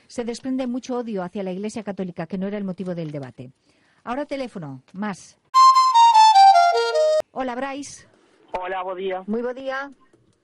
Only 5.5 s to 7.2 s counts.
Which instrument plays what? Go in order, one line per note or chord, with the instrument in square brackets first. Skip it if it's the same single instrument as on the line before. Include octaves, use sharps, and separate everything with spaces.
[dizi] C6
C6
A#5
A5
G5
F5
A#4
D#5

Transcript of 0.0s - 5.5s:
Se desprende mucho odio hacia la Iglesia Católica, que no era el motivo del debate. Ahora teléfono, más.